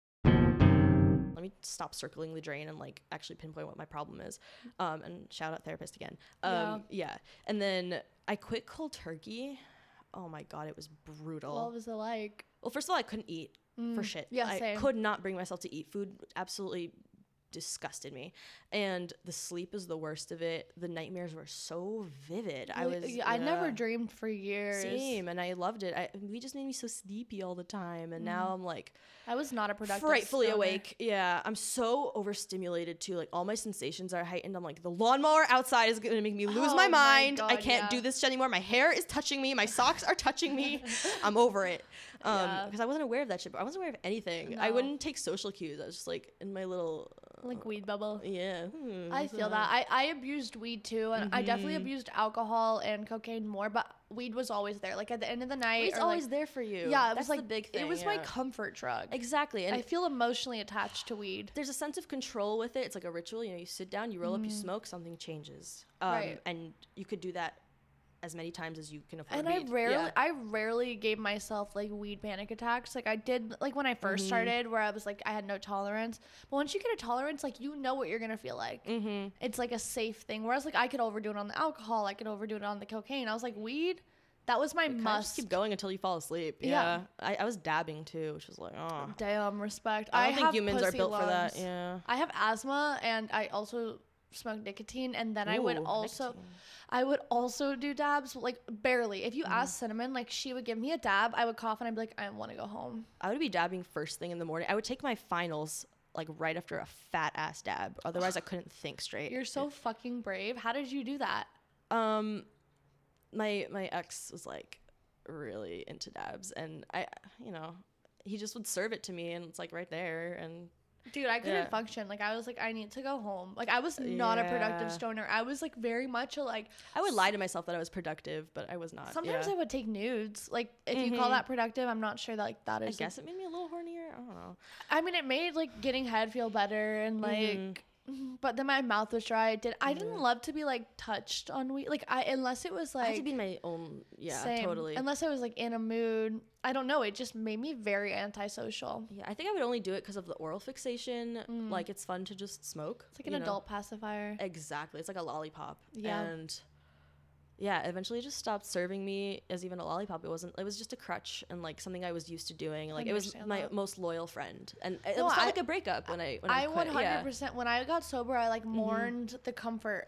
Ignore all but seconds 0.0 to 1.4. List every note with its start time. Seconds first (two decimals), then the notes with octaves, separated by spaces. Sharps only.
0.25 F#1 D#2 B2 F3
0.60 G1 F#2 C3 D#3